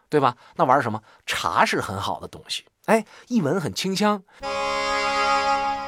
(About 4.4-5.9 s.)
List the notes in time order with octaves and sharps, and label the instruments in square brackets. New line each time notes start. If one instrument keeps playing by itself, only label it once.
[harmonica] G#3 C#4